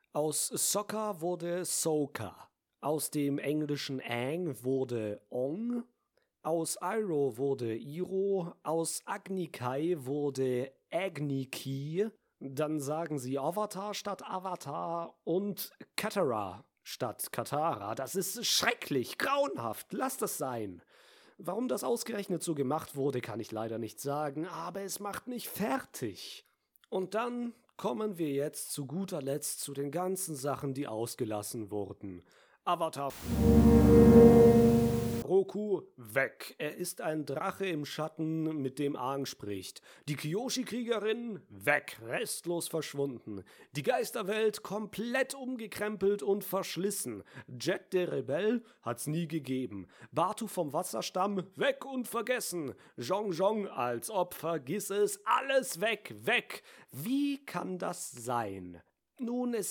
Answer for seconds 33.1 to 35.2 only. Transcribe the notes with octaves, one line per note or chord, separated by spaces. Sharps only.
D2 G2 B2 A#3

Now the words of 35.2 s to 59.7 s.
Roku weg. Er ist ein Drache im Schatten, mit dem Aang spricht. Die Kyoshi-Kriegerin weg, restlos verschwunden. Die Geisterwelt komplett umgekrempelt und verschlissen. Jet der Rebell hat's nie gegeben. Batu vom Wasserstamm weg und vergessen. Zhong Zhong als ob vergiss es, alles weg, weg. Wie kann das sein? Nun, es